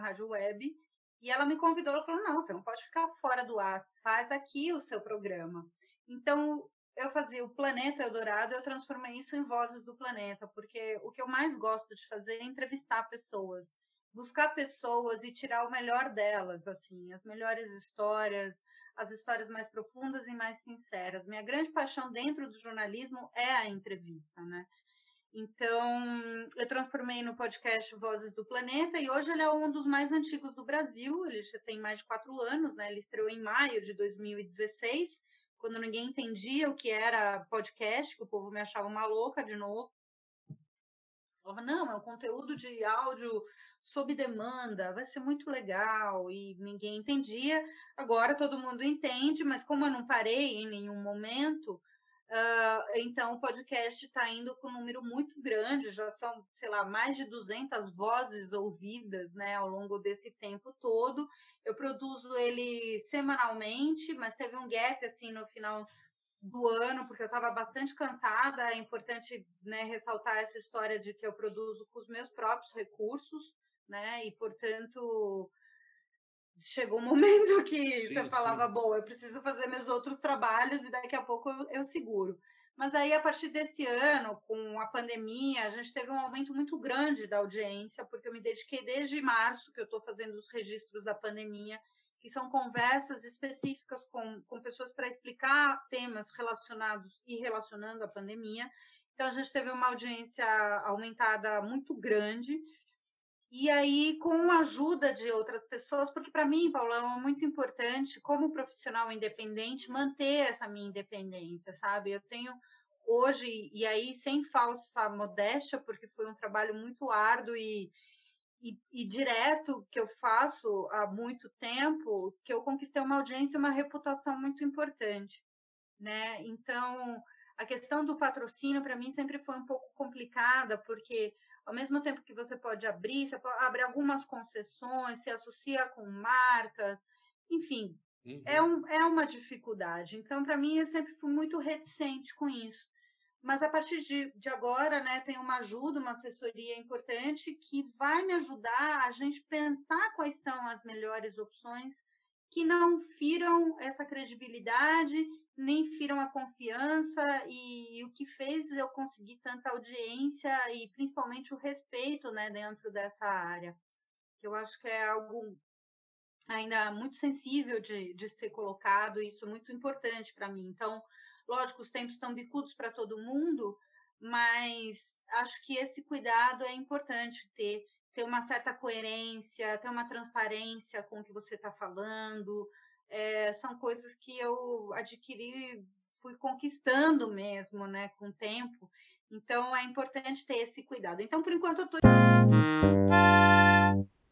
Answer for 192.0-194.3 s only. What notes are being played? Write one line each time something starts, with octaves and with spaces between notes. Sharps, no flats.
A#2 G#3 C4 F4
D#3
G2
F4 A5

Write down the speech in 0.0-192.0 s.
rádio web, e ela me convidou, ela falou: "Não, você não pode ficar fora do ar, faz aqui o seu programa". Então, eu fazia o Planeta Eldorado, eu transformei isso em Vozes do Planeta, porque o que eu mais gosto de fazer é entrevistar pessoas, buscar pessoas e tirar o melhor delas, assim, as melhores histórias, as histórias mais profundas e mais sinceras. Minha grande paixão dentro do jornalismo é a entrevista, né? Então, eu transformei no podcast Vozes do Planeta e hoje ele é um dos mais antigos do Brasil. Ele já tem mais de quatro anos, né? Ele estreou em maio de 2016, quando ninguém entendia o que era podcast, que o povo me achava uma louca de novo. Falava, não, é um conteúdo de áudio sob demanda, vai ser muito legal, e ninguém entendia. Agora todo mundo entende, mas como eu não parei em nenhum momento, uh, então o podcast está indo com um número muito grande, já são, sei lá, mais de 200 vozes ouvidas né, ao longo desse tempo todo. Eu produzo ele semanalmente, mas teve um gap assim no final do ano, porque eu estava bastante cansada. É importante né, ressaltar essa história de que eu produzo com os meus próprios recursos, né? E, portanto, chegou um momento que sim, você falava, sim. bom, eu preciso fazer meus outros trabalhos e daqui a pouco eu, eu seguro. Mas aí, a partir desse ano, com a pandemia, a gente teve um aumento muito grande da audiência, porque eu me dediquei desde março, que eu estou fazendo os registros da pandemia, que são conversas específicas com, com pessoas para explicar temas relacionados e relacionando a pandemia. Então, a gente teve uma audiência aumentada muito grande. E aí, com a ajuda de outras pessoas, porque para mim, Paulão, é muito importante, como profissional independente, manter essa minha independência, sabe? Eu tenho hoje, e aí sem falsa modéstia, porque foi um trabalho muito árduo e, e, e, direto que eu faço há muito tempo, que eu conquistei uma audiência e uma reputação muito importante, né? Então, a questão do patrocínio para mim sempre foi um pouco complicada, porque ao mesmo tempo que você pode abrir, você pode abrir algumas concessões, se associa com marcas, enfim, uhum. é, um, é uma dificuldade. Então, para mim, eu sempre fui muito reticente com isso mas a partir de, de agora, né, tem uma ajuda, uma assessoria importante que vai me ajudar a gente pensar quais são as melhores opções que não firam essa credibilidade, nem firam a confiança e, o que fez eu conseguir tanta audiência e principalmente o respeito, né, dentro dessa área, que eu acho que é algo ainda muito sensível de, de ser colocado, e isso é muito importante para mim. Então, Lógico, os tempos estão bicudos para todo mundo, mas acho que esse cuidado é importante ter, ter uma certa coerência, ter uma transparência com o que você está falando. É, são coisas que eu adquiri, fui conquistando mesmo, né, com o tempo. Então é importante ter esse cuidado. Então, por enquanto, eu estou